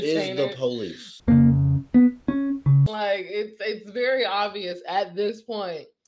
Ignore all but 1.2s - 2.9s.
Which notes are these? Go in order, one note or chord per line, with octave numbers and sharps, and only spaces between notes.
F2 C#3 A#3
B3
C#4
C#3